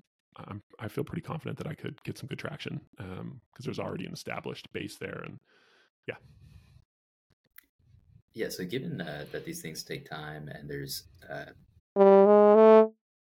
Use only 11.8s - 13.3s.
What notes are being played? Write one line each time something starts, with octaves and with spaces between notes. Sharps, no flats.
G3
G#3
A3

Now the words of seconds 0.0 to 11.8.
I'm, I feel pretty confident that I could get some good traction because um, there's already an established base there, and yeah. Yeah. So given uh, that these things take time and there's uh,